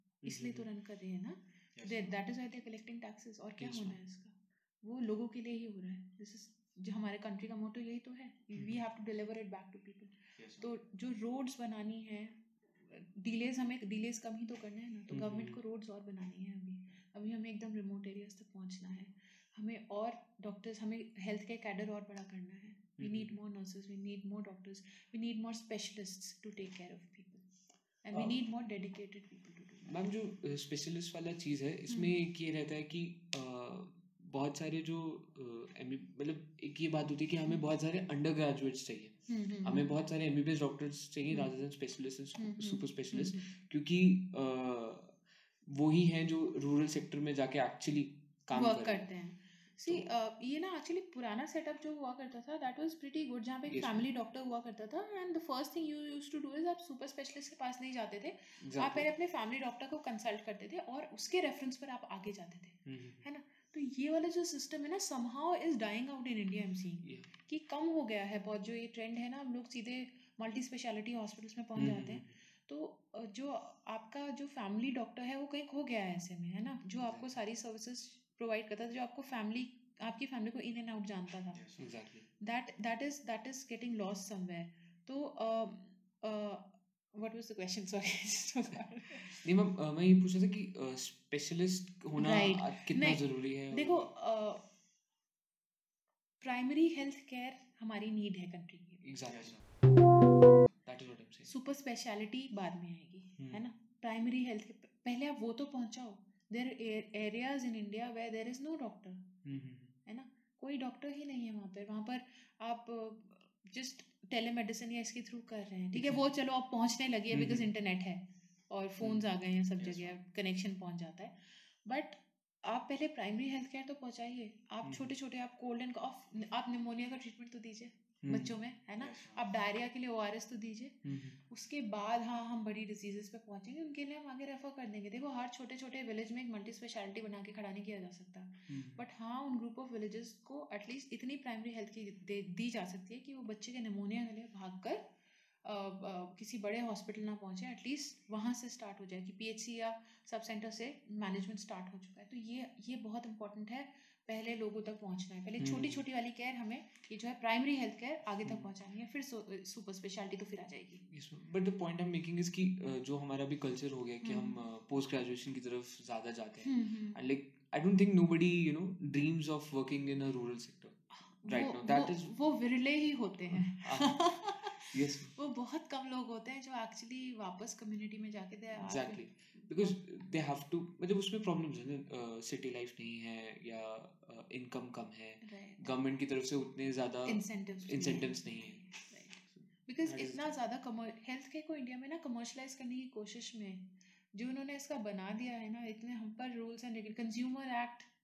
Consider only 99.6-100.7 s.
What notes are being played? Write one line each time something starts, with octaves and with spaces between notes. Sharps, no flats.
C3
F4
B3
B4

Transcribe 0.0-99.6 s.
इसलिए तो रन कर रही है ना? That is why they collecting taxes और क्या होना है इसका? वो लोगों के लिए ही हो रहा है। दिस इज़ जो हमारे कंट्री का मोटो यही तो है। We have to deliver it back to people तो जो रोड्स बनानी है डिलेज हमें डिलेज कम ही तो करना है ना। तो गवर्नमेंट mm-hmm. को रोड्स और बनानी है अभी। अभी हमें एकदम रिमोट एरियाज़ तक पहुँचना है। हमें और डॉक्टर्स हमें हेल्थ केयर कैडर और बड़ा करना है। We need more nurses we need more doctors we need more specialist to take care of people and we need more dedicated people to do ma'am जो स्पेशलिस्ट वाला चीज़ है इसमें एक हम्म। ये रहता है कि बहुत सारे जो मतलब एक ये बात होती है कि हमें बहुत सारे अंडर ग्रेजुएट्स चाहिए। हम्म, हम्म, हमें बहुत सारे एम डॉक्टर्स चाहिए rather than specialist super specialist क्योंकि वो ही हैं जो रूरल सेक्टर में जाके एक्चुअली काम करते हैं। सी uh, ये ना एक्चुअली पुराना सेटअप जो हुआ करता था दैट वाज प्रीटी गुड जहाँ पे एक फैमिली डॉक्टर हुआ करता था and the first thing you use to do is आप सुपर स्पेशलिस्ट के पास नहीं जाते थे। exactly. आप पहले अपने फैमिली डॉक्टर को कंसल्ट करते थे और उसके रेफरेंस पर आप आगे जाते थे। mm-hmm. है ना? तो ये वाला जो सिस्टम है ना somehow is dying out in India M C कि कम हो गया है बहुत जो ये ट्रेंड है ना हम लोग सीधे मल्टी स्पेशलिटी हॉस्पिटल्स में पहुँच जाते हैं. तो जो आपका जो फैमिली डॉक्टर है वो कहीं खो गया है ऐसे में है ना? जो आपको सारी सर्विसेज़ प्रोवाइड करता था जो आपको फैमिली आपकी फैमिली को इन एंड आउट जानता था। That that is that is getting loss somewhere तो what was the question sorry नहीं मैम मैं ये पूछ रहा था कि स्पेशलिस्ट होना right. कितना ज़रूरी है? देखो प्राइमरी हेल्थ केयर हमारी नीड है कंट्री की। Exactly